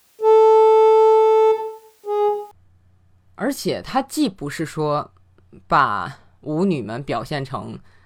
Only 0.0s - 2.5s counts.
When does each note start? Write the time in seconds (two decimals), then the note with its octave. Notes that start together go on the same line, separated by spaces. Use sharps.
0.21 A4
2.06 G#4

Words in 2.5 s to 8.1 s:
而且它既不是说把。舞女们表现成